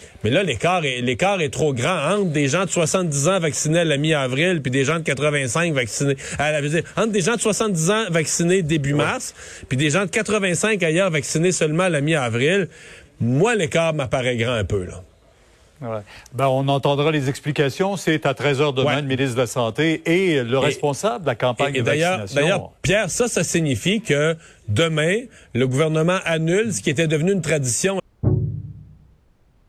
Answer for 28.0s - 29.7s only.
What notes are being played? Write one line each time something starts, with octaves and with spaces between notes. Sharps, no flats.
C2 G2 A#2 D3 D#3 F#3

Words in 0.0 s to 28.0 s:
mais là, l'écart est, l'écart est trop grand entre des gens de 70 ans vaccinés à la mi-avril, puis des gens de 85 vaccinés, à la, dire, entre des gens de 70 ans vaccinés début mars, puis des gens de 85 ailleurs vaccinés seulement à la mi-avril. Moi, l'écart m'apparaît grand un peu, là. Ouais. Ben, on entendra les explications. C'est à 13 h demain, Ouais. le ministre de la Santé et le responsable de la campagne Et, et de vaccination. d'ailleurs, Pierre, ça, ça signifie que demain, le gouvernement annule ce qui était devenu une tradition.